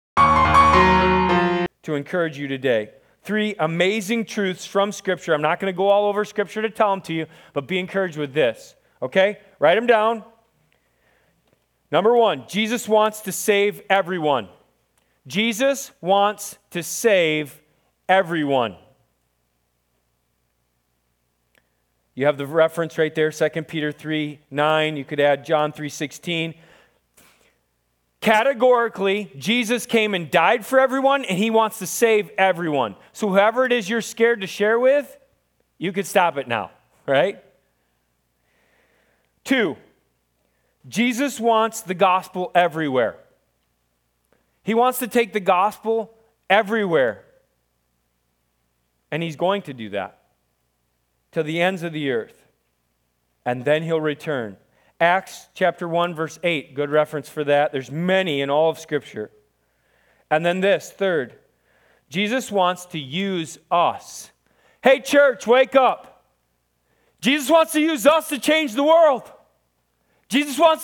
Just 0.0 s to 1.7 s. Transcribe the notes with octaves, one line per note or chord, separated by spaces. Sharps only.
D#2 C#6
C6
D#2
C#6
F#3 C6
F#3
F3